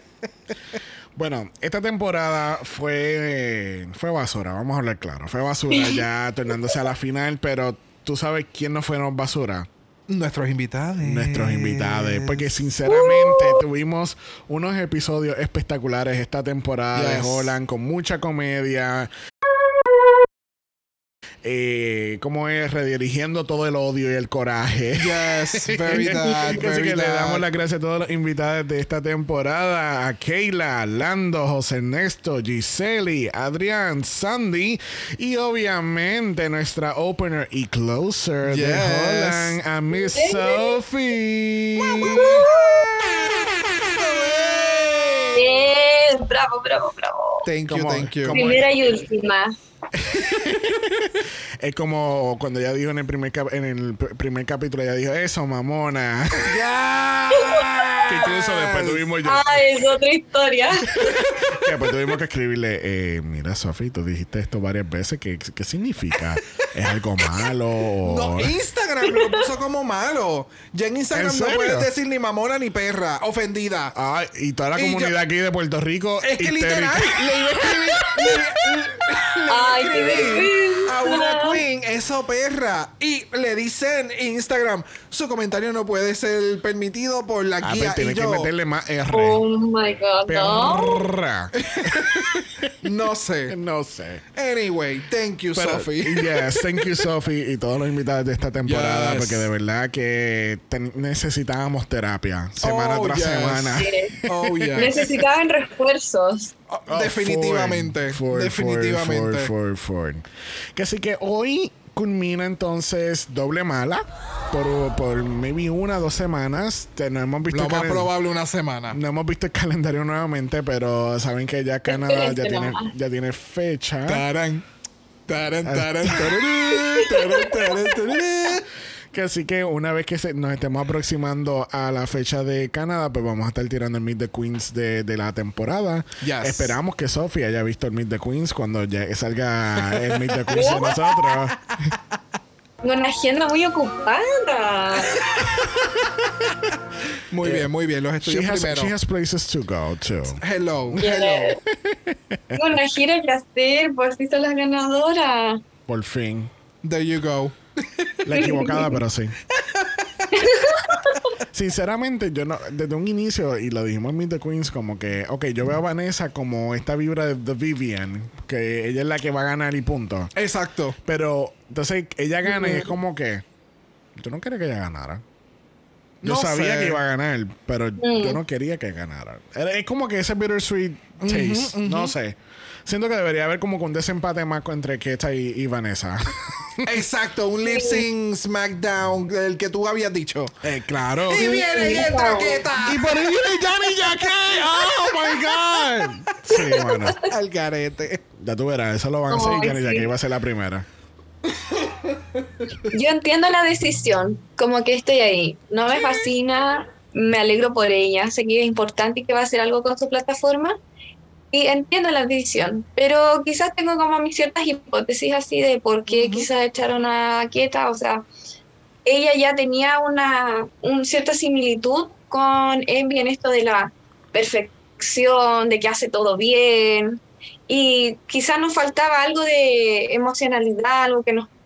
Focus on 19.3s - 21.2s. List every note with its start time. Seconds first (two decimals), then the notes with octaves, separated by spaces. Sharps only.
19.42 C#5
19.86 B4